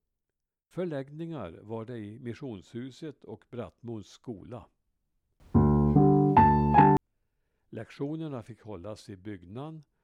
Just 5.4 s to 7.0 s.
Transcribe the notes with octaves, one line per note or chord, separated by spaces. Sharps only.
D2
D3 G3
D2 A5
G#5
D3 G3 A5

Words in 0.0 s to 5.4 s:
Förläggningar var det i Missionshuset och Brattmons skola.